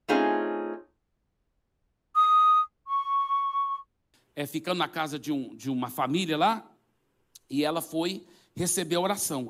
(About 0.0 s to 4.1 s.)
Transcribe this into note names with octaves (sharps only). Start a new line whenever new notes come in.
A3 C4 C#4 D#4 F4 G#4
D#6
C#6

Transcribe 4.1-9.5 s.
é, ficando na casa de, um, de uma família lá, e ela foi receber a oração.